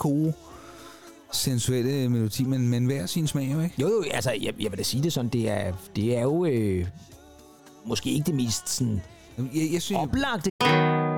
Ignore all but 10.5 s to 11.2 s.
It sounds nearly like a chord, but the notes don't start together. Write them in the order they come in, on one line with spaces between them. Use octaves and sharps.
B3 D#3 F#3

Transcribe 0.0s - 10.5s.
gode sensuelle melodi, men, men hver sin smag jo, ikke? Jo, jo, altså, jeg, jeg vil da sige det sådan, det er, det er jo øh, måske ikke det mest sådan Jeg, jeg synes, oplagte